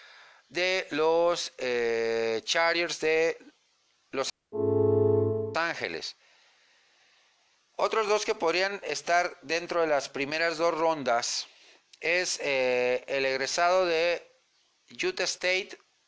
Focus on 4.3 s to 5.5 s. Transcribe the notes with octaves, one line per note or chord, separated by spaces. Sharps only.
G#2 A3 C#4 F4 G#4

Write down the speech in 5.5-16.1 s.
Ángeles. Otros dos que podrían estar dentro de las primeras dos rondas es eh, el egresado de Utah State,